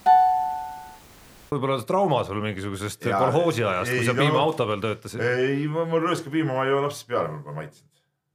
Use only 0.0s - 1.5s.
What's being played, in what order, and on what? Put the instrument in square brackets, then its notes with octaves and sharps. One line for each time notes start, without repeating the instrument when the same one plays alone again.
[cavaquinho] F#5 A5